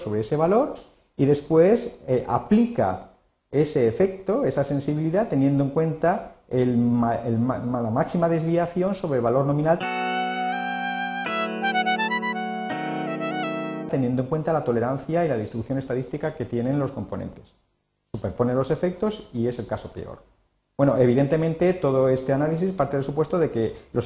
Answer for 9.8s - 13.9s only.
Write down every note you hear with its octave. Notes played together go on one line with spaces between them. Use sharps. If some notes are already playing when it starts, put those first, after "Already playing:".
F#3 B3 F#4 A4 F#5
G5
F#3 A3 E4 B4 E5
G5
F#5
F#5
A5
B5
B5
F#5
D#3 F#3 A3 C4 D#4
E5
E5
F#5
E5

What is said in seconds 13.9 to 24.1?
teniendo en cuenta la tolerancia y la distribución estadística que tienen los componentes. Superpone los efectos y es el caso peor. Bueno, evidentemente todo este análisis parte del supuesto de que los